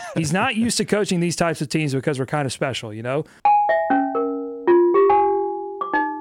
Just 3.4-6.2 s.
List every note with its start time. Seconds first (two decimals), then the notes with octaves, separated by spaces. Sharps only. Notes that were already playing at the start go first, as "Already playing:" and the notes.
3.45 G#5
3.69 E5
3.90 C#4
4.15 A#4
4.67 F4
4.94 G4
5.10 G#5
5.81 D6
5.93 D#4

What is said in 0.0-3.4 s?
He's not used to coaching these types of teams because we're kind of special, you know?